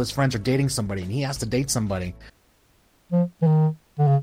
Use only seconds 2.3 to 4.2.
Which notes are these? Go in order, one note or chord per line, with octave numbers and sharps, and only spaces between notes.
F3
E3
D#3
D3
C#3